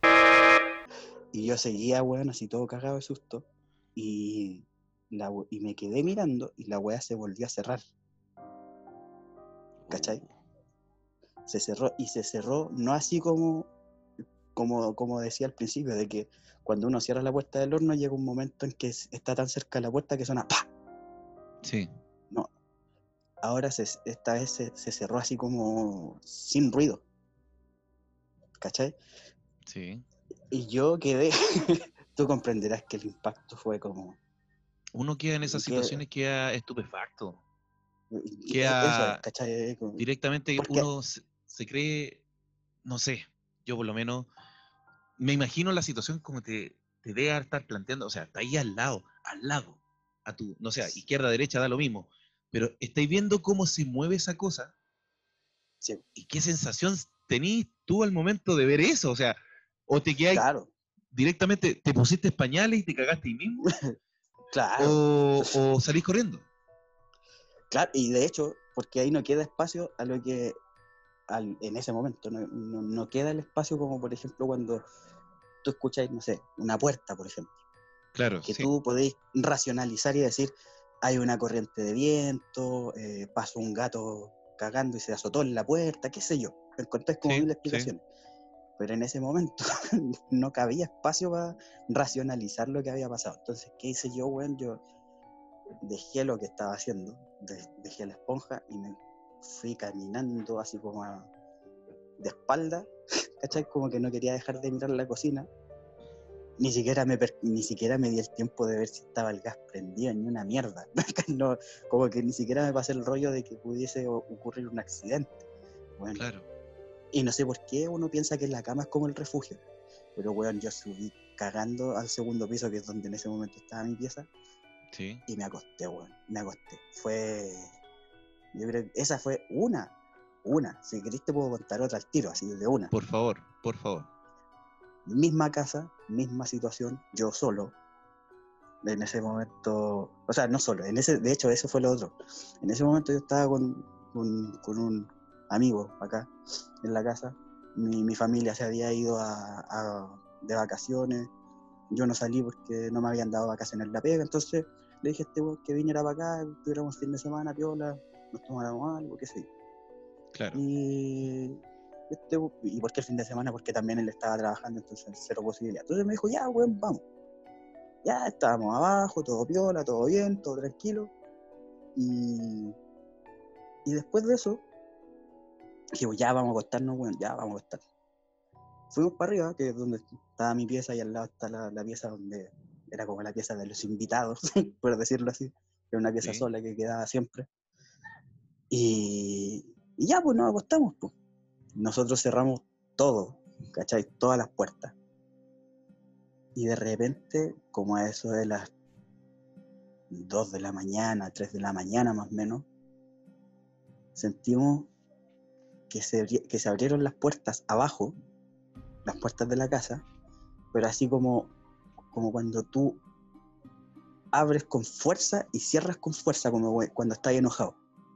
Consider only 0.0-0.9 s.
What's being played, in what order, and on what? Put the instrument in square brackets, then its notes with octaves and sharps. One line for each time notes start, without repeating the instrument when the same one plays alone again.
[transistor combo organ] E4 A#4 C5 D5 D#5 G#5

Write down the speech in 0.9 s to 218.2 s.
y yo seguía, weón, así todo cagado de susto, y, la, y me quedé mirando, y la weá se volvió a cerrar. ¿Cachai? se cerró y se cerró no así como como, como decía al principio de que cuando uno cierra la puerta del horno llega un momento en que es- está tan cerca de la puerta que suena ¡pa! Sí. ahora se, esta vez se, se cerró así como sin ruido ¿cachai? Sí. y yo quedé tú comprenderás que el impacto fue como Uno queda en esas Que- situaciones, queda estupefacto. Queda eso Directamente Porque- uno se, se cree, no sé, yo por lo menos me imagino la situación como te, te debe estar planteando, o sea, está ahí al lado, al lado, a tu, no sé, izquierda, derecha, da lo mismo, pero estáis viendo cómo se mueve esa cosa Sí, y qué sensación tenís tú al momento de ver eso, o sea, o te quedáis claro. directamente, te pusiste pañales y te cagaste ahí mismo, claro o, o salís corriendo. Claro, y de hecho, porque ahí no queda espacio a lo que al- en ese momento, no, no- no queda el espacio como por ejemplo cuando tú escuchas, no sé, una puerta, por ejemplo, Claro, que sí, tú podéis racionalizar y decir, hay una corriente de viento, eh, pasó un gato cagando y se azotó en la puerta, qué sé yo, encontrás como Sí, mil sí. Pero en ese momento no cabía espacio para racionalizar lo que había pasado. Entonces, ¿qué hice yo, weón? Yo dejé lo que estaba haciendo, de- dejé la esponja y me fui caminando así como de espalda, ¿cachai? Como que no quería dejar de mirar la cocina. Ni siquiera, me ni siquiera me di el tiempo de ver si estaba el gas prendido, ni una mierda. No, como que ni siquiera me pasé el rollo de que pudiese ocurrir un accidente. Claro. Y no sé por qué uno piensa que la cama es como el refugio. Pero, weón, yo subí cagando al segundo piso, que es donde en ese momento estaba mi pieza, Sí, y me acosté, weón. Me acosté. Fue. Yo creo que esa fue una. Una. Si querés te puedo contar otra al tiro, así de una. por favor, por favor. Misma casa, misma situación, yo solo. En ese momento. O sea, no solo. En ese, de hecho, eso fue lo otro. En ese momento yo estaba con, con, con un amigo acá, en la casa. Mi, mi familia se había ido a, a- de vacaciones. Yo no salí porque no me habían dado vacaciones en la pega. Entonces le dije a este weón que viniera para acá, tuviéramos fin de semana, piola, nos tomáramos algo, qué sé yo. Claro. Y, este, ¿Y por qué el fin de semana? Porque también él estaba trabajando, entonces cero posibilidad. Entonces me dijo, ya, weón, vamos. Ya estábamos abajo, todo piola, todo bien, todo tranquilo. Y, y después de eso, dije, ya vamos a acostarnos, weón, ya vamos a acostarnos. Fuimos para arriba, que es donde estaba mi pieza, y al lado está la, la pieza donde era como la pieza de los invitados, por decirlo así. Era una pieza Sí. sola que quedaba siempre. Y, y ya, pues nos acostamos, pues. Nosotros cerramos todo, ¿cachai? Todas las puertas. Y de repente, como a eso de las 2 de la mañana, 3 de la mañana más o menos, sentimos que se, que se abrieron las puertas abajo, las puertas de la casa, pero así como, como cuando tú abres con fuerza y cierras con fuerza, como cuando estás enojado.